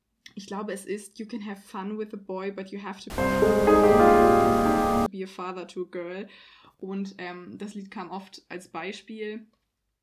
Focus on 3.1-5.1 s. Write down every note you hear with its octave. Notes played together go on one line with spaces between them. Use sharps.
C2 C5
G#3
D#4 G#4
G4
A#2
F4
A#2
A#2
D#4 G4
A#2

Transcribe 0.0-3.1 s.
ich glaube, es ist You can have fun with a boy, but you have to